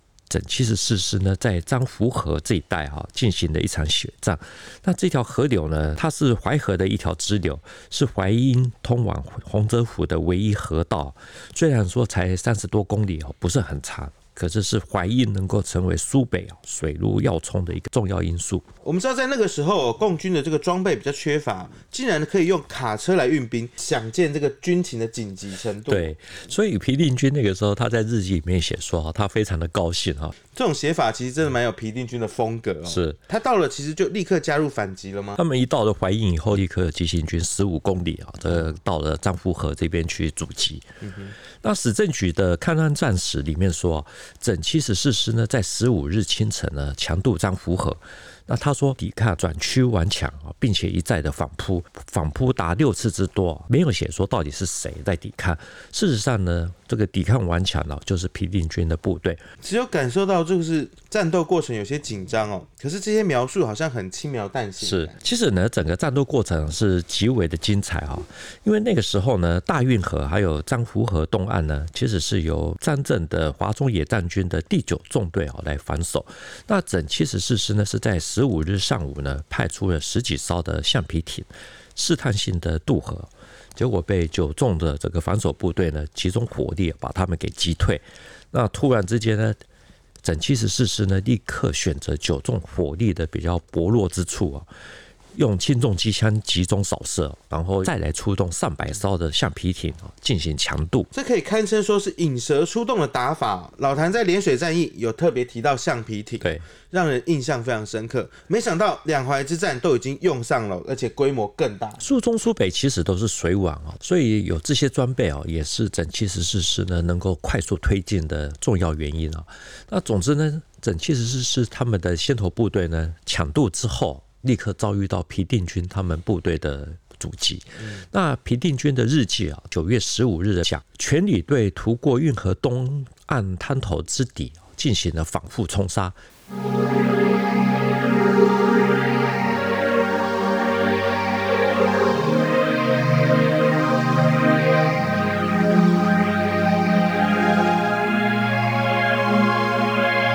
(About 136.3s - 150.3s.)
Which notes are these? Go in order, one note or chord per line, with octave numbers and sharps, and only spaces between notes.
C3 G3 A#3 G#4
G4 A#4
G2 G3 A#3 A#4 C#5
G4 A#4
G#4 C5
G#4 C5
C3 D#3 A#3 C5 D#5
D#5 G5
G2 F3 G#3
D#5 G5
D#5 G5
F5 G#5
A#2 G#3 F5 G#5
C#5 F5
G#5 C6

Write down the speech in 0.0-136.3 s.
整七十四师呢在漳湖河这一带哈进行了一场血战。那这条河流呢，它是淮河的一条支流，是淮阴通往洪泽湖的唯一河道。虽然说才三十多公里哦，不是很长。可是是淮阴能够成为苏北啊水陆要冲的一个重要因素。我们知道，在那个时候，共军的这个装备比较缺乏，竟然可以用卡车来运兵，想见这个军情的紧急程度。对，所以皮定均那个时候他在日记里面写说，他非常的高兴哈。这种写法其实真的蛮有皮定均的风格哦。是，他到了其实就立刻加入反击了吗？他们一到了淮阴以后，立刻急行军十五公里啊，这到了漳湖河这边去阻击。嗯。那史政局的抗战战史里面说，整七十四师呢，在十五日清晨呢，强渡漳湖河。那他说抵抗转趋顽强啊，并且一再的反扑，反扑达六次之多，没有写说到底是谁在抵抗。事实上呢，这个抵抗顽强呢，就是皮定均的部队。只有感受到就是战斗过程有些紧张哦，可是这些描述好像很轻描淡写。是，其实呢，整个战斗过程是极为的精彩哦，因为那个时候呢，大运河还有漳湖河东岸呢，其实是由张震的华中野战军的第九纵队哦来防守。那整七十四师呢是在。十五日上午呢，派出了十几艘的橡皮艇，试探性的渡河，结果被九纵的这个防守部队呢集中火力把他们给击退。那突然之间呢，整七十四师呢立刻选择九纵火力的比较薄弱之处啊。用轻重机枪集中扫射，然后再来出动上百艘的橡皮艇啊，进行强渡。这可以堪称说是引蛇出洞的打法。老谭在涟水战役有特别提到橡皮艇，对，让人印象非常深刻。没想到两淮之战都已经用上了，而且规模更大。苏中苏北其实都是水网啊，所以有这些装备啊，也是整七十四师呢能够快速推进的重要原因啊。那总之呢，整七十四师他们的先头部队呢抢渡之后。立刻遭遇到皮定均他们部队的阻击。那皮定均的日记啊，九月十五日的讲，全旅队途过运河东岸滩头之底，进行了反复冲杀，